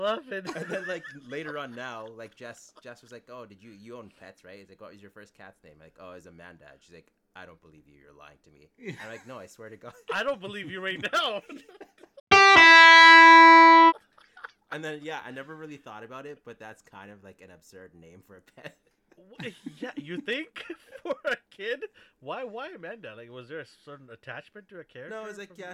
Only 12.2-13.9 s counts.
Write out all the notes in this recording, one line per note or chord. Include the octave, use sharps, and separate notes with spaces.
G4
E4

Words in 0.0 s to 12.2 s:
laughing. And then like later on now, like Jess Jess was like, "Oh, did you you own pets, right?" It's like, "What was your first cat's name?" like, "Oh, it's Amanda." And she's like, "I don't believe you. You're lying to me." I'm like, "No, I swear to God." I don't believe you right now.